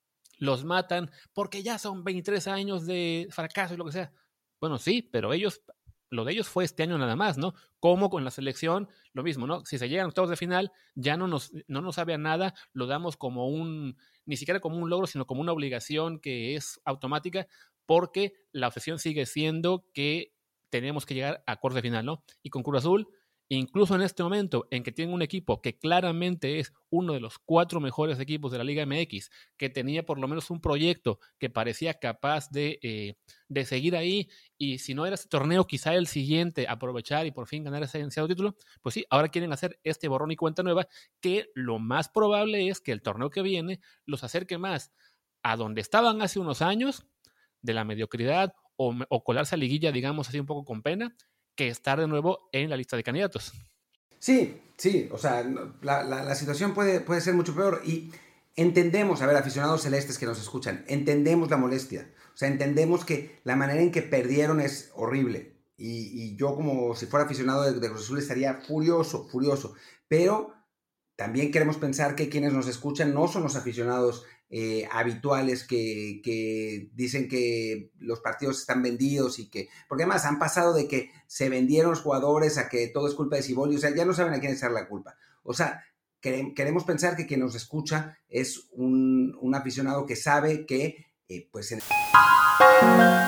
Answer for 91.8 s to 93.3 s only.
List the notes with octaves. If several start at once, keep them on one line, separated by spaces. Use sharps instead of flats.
G#5 D#7
B5 C6 D#6 F6 F#6 G#6
C5 F#5 G#5 C#6 F6 A#6
F#3 A#3
F5 G6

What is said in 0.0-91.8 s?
los matan porque ya son 23 años de fracaso y lo que sea. Bueno, sí, pero ellos lo de ellos fue este año nada más, ¿no? Como con la selección, lo mismo, ¿no? Si se llegan a octavos de final, ya no nos, no nos sabe a nada, lo damos como un, ni siquiera como un logro, sino como una obligación que es automática, porque la obsesión sigue siendo que tenemos que llegar a cuartos de final, ¿no? Y con Cruz Azul, incluso en este momento en que tienen un equipo que claramente es uno de los cuatro mejores equipos de la Liga MX, que tenía por lo menos un proyecto que parecía capaz de, eh, de seguir ahí, y si no era este torneo, quizá el siguiente, aprovechar y por fin ganar ese ansiado título, pues sí, ahora quieren hacer este borrón y cuenta nueva, que lo más probable es que el torneo que viene los acerque más a donde estaban hace unos años, de la mediocridad o, o colarse a liguilla, digamos así un poco con pena, que estar de nuevo en la lista de candidatos. Sí, sí, o sea, la, situación puede, puede ser mucho peor y entendemos, a ver, aficionados celestes que nos escuchan, entendemos la molestia. O sea, entendemos que la manera en que perdieron es horrible. Y, yo como si fuera aficionado de, de Cruz Azul estaría furioso, furioso. Pero también queremos pensar que quienes nos escuchan no son los aficionados eh, habituales que, dicen que los partidos están vendidos y que, porque además han pasado de que se vendieron los jugadores a que todo es culpa de Ciboli, o sea, ya no saben a quién echar la culpa. O sea, queremos pensar que quien nos escucha es un, aficionado que sabe que eh, pues en